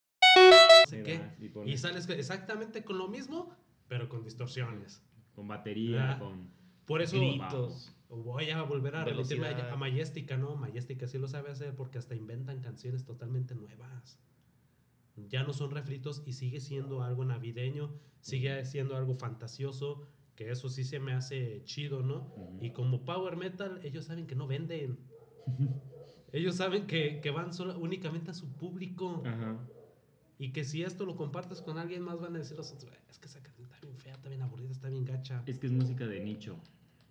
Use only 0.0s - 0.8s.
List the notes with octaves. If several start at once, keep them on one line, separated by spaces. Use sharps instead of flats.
F#5
F#4
E5
E5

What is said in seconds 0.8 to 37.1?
sé qué. y Y sales exactamente con lo mismo, pero con distorsiones. con batería, Ah. con... Por eso Gritos. voy a volver a Velocidad. a, Majestica, ¿no? Majestica sí lo sabe hacer porque hasta inventan canciones totalmente nuevas. Ya no son refritos y sigue siendo algo navideño, sigue siendo algo fantasioso, que eso sí se me hace chido, ¿no? Ujú. Y como Power Metal, ellos saben que no venden. ellos saben que, que van solo, únicamente a su público. Ajá. Y que si esto lo compartes con alguien más, van a decir los otros, "Eh, es que esa canción está bien fea, está bien aburrida, está bien gacha. Es que es música de nicho.